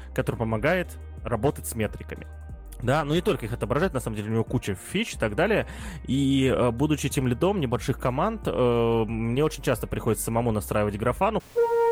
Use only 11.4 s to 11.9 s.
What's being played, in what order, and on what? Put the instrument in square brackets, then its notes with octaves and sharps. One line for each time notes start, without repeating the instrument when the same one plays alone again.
[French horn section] A#4